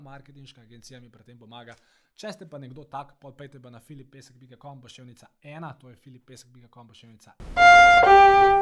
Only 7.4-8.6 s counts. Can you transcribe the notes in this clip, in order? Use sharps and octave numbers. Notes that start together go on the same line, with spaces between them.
F5
G4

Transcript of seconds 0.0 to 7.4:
marketinška agencija mi pri tem pomaga. Če ste pa nekdo tak, podpejte pa na filipesek.com, pošiljnica ena, to je filipesek.com, pošiljnica